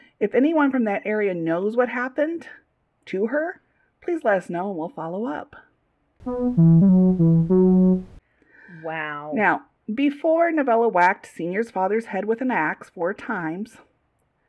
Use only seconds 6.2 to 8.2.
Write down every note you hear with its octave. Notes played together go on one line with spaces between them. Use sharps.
B3
E3
G3
F#3
E3
F#3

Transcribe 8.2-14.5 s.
Wow. Now, before Novella whacked Senior's father's head with an axe four times,